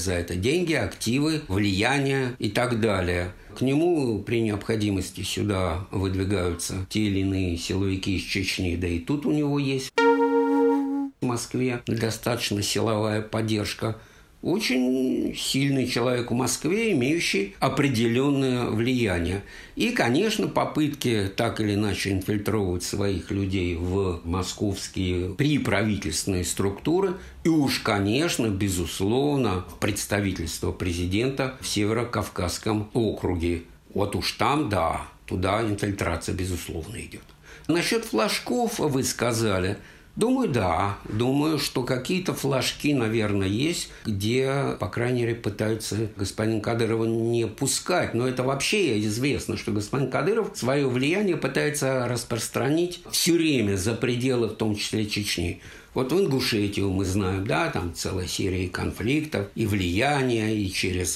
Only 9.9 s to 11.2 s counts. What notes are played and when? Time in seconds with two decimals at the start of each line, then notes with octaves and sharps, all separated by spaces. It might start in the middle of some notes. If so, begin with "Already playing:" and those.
9.98 C#4 A#4